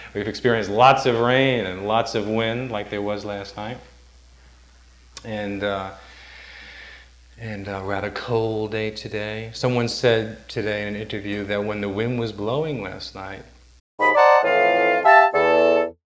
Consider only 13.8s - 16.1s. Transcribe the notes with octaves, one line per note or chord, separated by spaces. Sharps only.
D#2 G#2 D#5 B5
C5 D5 D#5 F#5 A5 A#5
F2 A2 E3 F4 F5
G4 E5 F5 A5
E2 A4